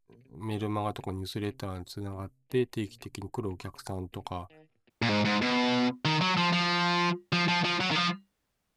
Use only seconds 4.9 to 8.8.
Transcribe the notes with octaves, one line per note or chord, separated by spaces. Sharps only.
A#2
G#2
G#2
B2
D#3
F#3
F3
F3
F3
F3
F3
F#3
D#3
F3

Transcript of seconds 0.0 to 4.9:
メルマガとかニュースレターにつながって定期的に来るお客さんとか